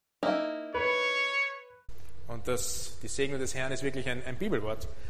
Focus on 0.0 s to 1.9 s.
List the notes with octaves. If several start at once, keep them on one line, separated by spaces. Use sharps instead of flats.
A#3 D#4 E4
B4 C#5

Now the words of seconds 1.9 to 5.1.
Und das, die Segnung des Herrn ist wirklich ein, ein Bibelwort.